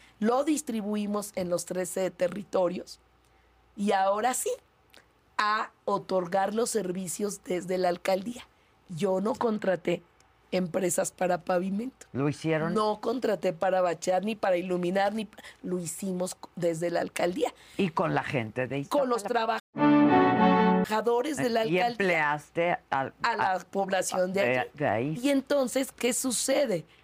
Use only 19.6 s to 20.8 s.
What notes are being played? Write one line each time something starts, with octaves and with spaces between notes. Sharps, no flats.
D3 A3 D4 A4
B2 F#3 C#4 F#4 A4
F#3 A3 C#4 F#4 A4